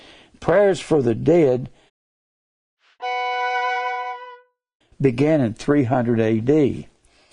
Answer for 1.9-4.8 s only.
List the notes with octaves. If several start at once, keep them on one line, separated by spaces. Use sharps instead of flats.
B4 F#5 B5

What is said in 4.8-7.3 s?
began in 300 AD.